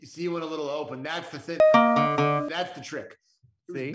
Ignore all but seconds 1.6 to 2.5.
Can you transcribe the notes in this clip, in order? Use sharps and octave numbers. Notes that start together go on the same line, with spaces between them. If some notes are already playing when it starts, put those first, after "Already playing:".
Already playing: D#5
A#3
D3
D3